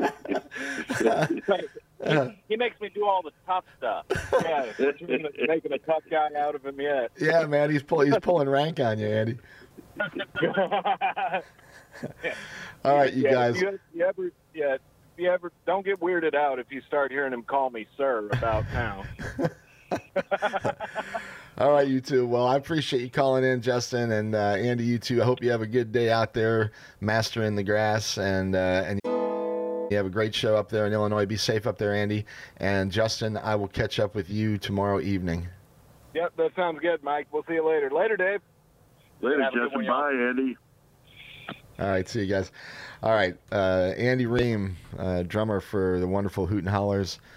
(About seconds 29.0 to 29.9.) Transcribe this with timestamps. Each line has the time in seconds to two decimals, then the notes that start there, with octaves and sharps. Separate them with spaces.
29.04 G#3 B3 E4 A4 B4